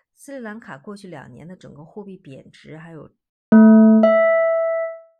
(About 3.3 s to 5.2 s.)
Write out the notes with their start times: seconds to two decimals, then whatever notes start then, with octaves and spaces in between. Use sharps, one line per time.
3.52 A3
4.03 E5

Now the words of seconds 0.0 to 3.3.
斯里兰卡过去两年的整个货币贬值，还有